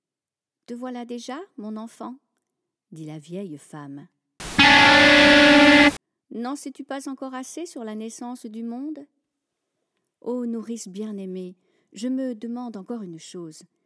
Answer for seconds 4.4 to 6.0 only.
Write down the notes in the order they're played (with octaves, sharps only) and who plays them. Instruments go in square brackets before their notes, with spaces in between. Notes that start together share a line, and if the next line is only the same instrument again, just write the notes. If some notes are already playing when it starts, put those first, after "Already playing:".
[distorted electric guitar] C#4 D4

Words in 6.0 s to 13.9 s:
N'en sais-tu pas encore assez sur la naissance du monde? Ô nourrice bien-aimée, je me demande encore une chose.